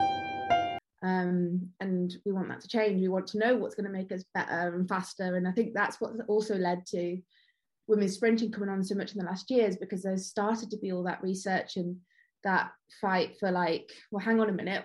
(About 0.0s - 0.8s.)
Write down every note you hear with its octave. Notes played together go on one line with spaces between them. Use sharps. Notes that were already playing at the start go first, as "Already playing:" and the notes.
Already playing: G5
F5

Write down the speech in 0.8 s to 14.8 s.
Um, and we want that to change. We want to know what's going to make us better and faster. And i think that's what also led to women's sprinting coming on so much in the last years because there's started to be all that research and that fight for like well hang on a minute.